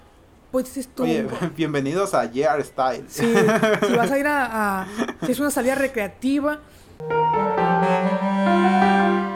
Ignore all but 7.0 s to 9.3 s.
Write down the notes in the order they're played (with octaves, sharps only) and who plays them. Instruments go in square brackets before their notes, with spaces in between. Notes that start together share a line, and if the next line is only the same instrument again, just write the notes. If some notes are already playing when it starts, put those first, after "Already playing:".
Already playing: [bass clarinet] D#3
[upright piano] A#4
[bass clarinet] G3 [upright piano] A4
[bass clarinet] F#3
[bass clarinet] F3 [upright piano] G4
[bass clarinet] F#3
G3
G3
[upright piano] F4
F#4
G4
F4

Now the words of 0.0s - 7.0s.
pues es tu... Oye, bienvenidos a Year Style. si vas a ir a, a, Si es una salida recreativa,